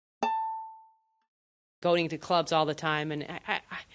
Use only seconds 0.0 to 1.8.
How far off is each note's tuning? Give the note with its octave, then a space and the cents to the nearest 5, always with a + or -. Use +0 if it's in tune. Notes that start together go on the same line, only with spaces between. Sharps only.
A5 +15